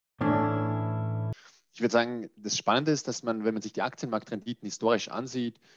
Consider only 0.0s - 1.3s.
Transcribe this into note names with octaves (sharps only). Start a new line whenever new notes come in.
A2 E3 A3 C#4 D4 E4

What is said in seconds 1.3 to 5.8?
Ich würde sagen, das Spannende ist, dass man, wenn man sich die Aktienmarktrenditen historisch ansieht,